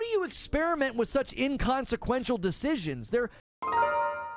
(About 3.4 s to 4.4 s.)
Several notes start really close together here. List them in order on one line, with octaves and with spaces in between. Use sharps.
C6 D#6 A#5 F6 D5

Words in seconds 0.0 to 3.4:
you experiment with such inconsequential decisions? They're